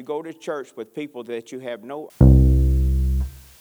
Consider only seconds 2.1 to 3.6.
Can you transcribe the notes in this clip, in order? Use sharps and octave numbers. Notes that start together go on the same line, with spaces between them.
C2